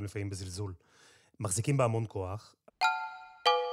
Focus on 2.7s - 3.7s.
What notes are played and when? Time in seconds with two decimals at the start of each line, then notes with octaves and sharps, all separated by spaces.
2.81 F#5 A5 F6
3.46 B4 F5 G#5 D6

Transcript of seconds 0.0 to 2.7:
לפעמים בזלזול, מחזיקים בה המון כוח,